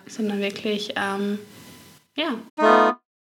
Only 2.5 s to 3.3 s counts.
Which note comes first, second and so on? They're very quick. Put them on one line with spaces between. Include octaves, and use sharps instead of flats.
D#4 A3 F4 B3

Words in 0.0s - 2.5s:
sondern wirklich ähm, ja,